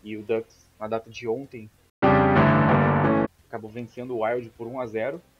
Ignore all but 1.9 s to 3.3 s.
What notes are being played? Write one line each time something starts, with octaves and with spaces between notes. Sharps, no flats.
F2 C#3 G3 D4 G4
A1 G2 D3 A3 E4
G1 G2 D3 G3 A#3
E3 A3 C#4